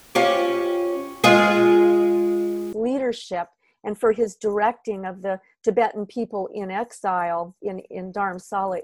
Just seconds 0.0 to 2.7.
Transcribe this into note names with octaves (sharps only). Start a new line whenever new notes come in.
C#4 F4 G4
G#3 F4 G#4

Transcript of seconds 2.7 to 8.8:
leadership and for his directing of the Tibetan people in exile in, in Dharamsala,